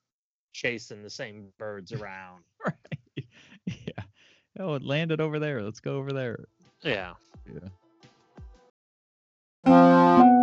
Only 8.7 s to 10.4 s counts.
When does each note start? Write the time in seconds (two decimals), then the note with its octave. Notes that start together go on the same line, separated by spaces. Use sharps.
9.66 F3 C4
10.17 B3 F#5